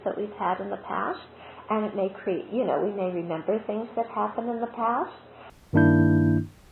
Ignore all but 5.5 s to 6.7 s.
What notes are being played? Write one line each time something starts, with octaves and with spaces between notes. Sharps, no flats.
G2 D#3 A#3 D4 E4 G6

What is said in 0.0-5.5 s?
that we've had in the past, and it may create, you know, we may remember things that happened in the past,